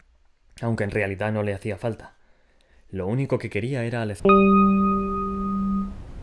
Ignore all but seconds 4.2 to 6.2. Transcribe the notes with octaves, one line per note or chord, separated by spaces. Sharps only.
G3 D#6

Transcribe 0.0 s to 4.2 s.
aunque en realidad no le hacía falta. Lo único que quería era